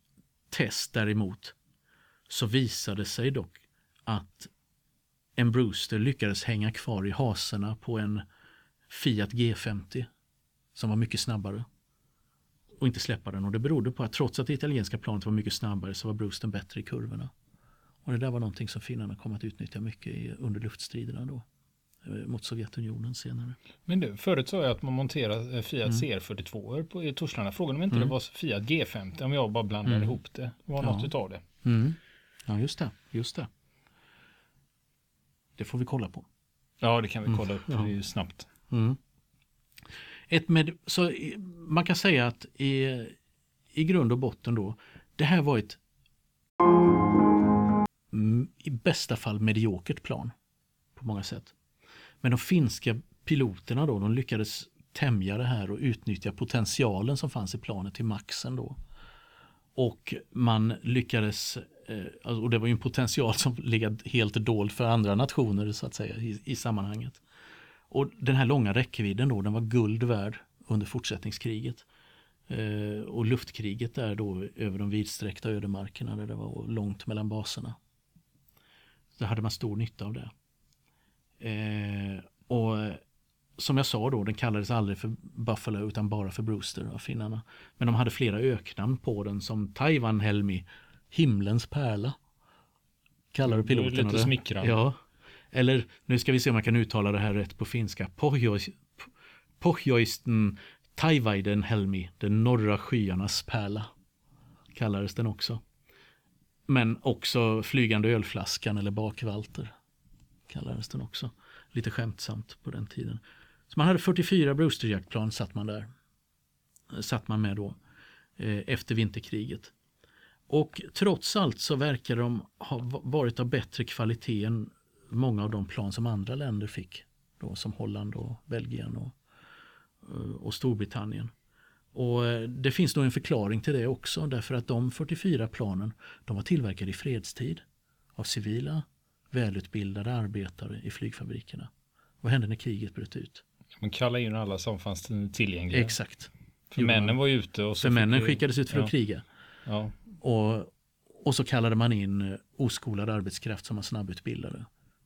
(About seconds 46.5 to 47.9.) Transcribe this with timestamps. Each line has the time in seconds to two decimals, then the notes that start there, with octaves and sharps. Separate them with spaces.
46.60 F3 G#3 C6
46.87 G#2
47.14 D#3 G#3
47.42 G#2
47.69 G#3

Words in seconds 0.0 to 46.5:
test däremot så visade sig dock att en Brewster lyckades hänga kvar i haserna på en Fiat G50 som var mycket snabbare och inte släppa den. Och det berodde på att trots att det italienska planet var mycket snabbare så var Brewster bättre i kurvorna. Och det där var någonting som finnarna kom att utnyttja mycket under luftstriderna då eh, mot Sovjetunionen senare. Men du, förut sa jag att man monterade eh, Fiat mm. CR42 på, i Torslanda. Frågan om inte mm. det var Fiat G50 om jag bara blandade mm. ihop det. Det var ja. något utav det. Mm. Ja, just det. Just det. Det får vi kolla på. Ja, det kan vi kolla upp mm. ja. snabbt. Mm. Ett med, så man kan säga att i, i grund och botten då, det här var ett